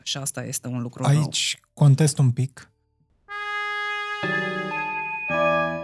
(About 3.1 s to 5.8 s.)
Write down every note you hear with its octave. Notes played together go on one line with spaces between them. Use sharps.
G#4
D#3 F#3 G3 A6
A5 D#7
E2 E4 D5 G#5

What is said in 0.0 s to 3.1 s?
Și asta este un lucru Aici nou. contest un pic